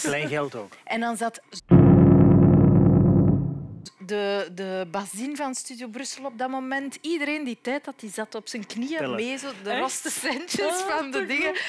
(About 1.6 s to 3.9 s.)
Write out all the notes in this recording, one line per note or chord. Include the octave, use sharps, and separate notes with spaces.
A1 G2 C#3 F3